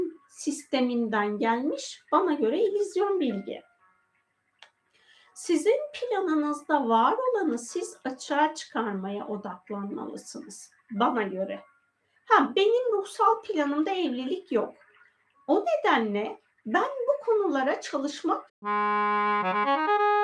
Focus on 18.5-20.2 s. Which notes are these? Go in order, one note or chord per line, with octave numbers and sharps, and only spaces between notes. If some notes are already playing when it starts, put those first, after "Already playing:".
G#3
F#3
G#3
C#4
D#4
G#4
G#4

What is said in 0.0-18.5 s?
sisteminden gelmiş bana göre illüzyon bilgi. Sizin planınızda var olanı siz açığa çıkarmaya odaklanmalısınız bana göre. Ha benim ruhsal planımda evlilik yok. O nedenle ben bu konulara çalışmak